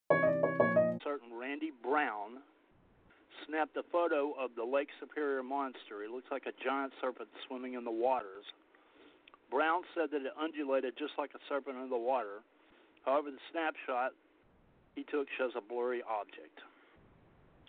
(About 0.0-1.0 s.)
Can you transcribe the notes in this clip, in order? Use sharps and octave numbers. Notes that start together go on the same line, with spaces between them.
C3 E3 C#5
D#5
D5
C#5
A#2 F3 C#5
D#5